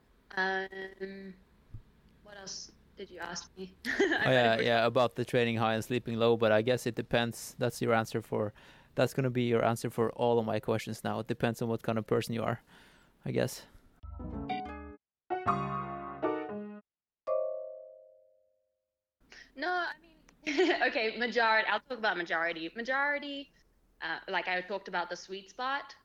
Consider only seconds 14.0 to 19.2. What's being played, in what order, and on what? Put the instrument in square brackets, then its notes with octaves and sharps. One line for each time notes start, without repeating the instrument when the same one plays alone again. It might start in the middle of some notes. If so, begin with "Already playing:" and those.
[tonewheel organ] A#1 E2
[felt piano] D#3 B3
C#2 A3 C#4
[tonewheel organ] G3 A#3 D4 [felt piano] G#3 [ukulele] F#5
[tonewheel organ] D2 [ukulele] D4 G#4
[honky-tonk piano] F#4 F#5
C#2 G3 F5 C6 C#6 D#6
D#4 F#4 A4 A#4 F#5 D6
G#3
[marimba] C5 C#5 D#5 E5 C#6 D6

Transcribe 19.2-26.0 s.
No, I mean, okay, majority. I'll talk about majority. Majority, uh, like I talked about the sweet spot.